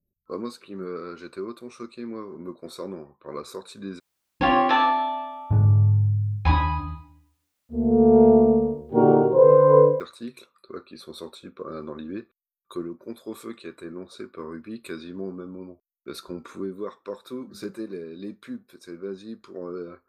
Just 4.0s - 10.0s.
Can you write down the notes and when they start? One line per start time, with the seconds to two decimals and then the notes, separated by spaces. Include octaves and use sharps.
4.41 C4 D4 F4 G4 C#5
4.69 D5 E5 A5
5.51 G#2 D3 G#3
6.45 D#2 D4 G#5 B5 D#6
7.72 D2 A3 A#3
8.93 A#2 D3 D#4 F#4 G4 A#4
9.34 D3 B4 C5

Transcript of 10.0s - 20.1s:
articles, toi, qui sont sortis dans l'IB, que le contre-feu qui a été lancé par Ruby quasiment au même moment. Parce qu'on pouvait voir partout, c'était les, les pubs, c'est vas-y pour